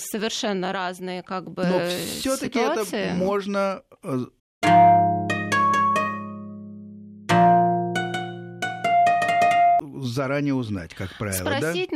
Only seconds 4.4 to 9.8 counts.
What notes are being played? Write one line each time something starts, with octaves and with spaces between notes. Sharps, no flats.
G#2 F3 F5
D#5
C#5
C#5
D#5
A#2 F3
F#5
F#5
F#5
F5
D#5
D#5
F5
D#5
F5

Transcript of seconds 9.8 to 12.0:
заранее узнать, как правило. Спросить, да?